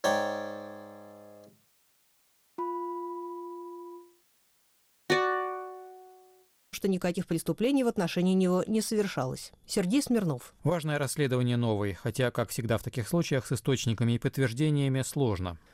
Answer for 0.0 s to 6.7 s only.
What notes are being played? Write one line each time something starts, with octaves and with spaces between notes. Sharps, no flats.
G#2 C#5 D5 G5
F4 B5
F#4 D5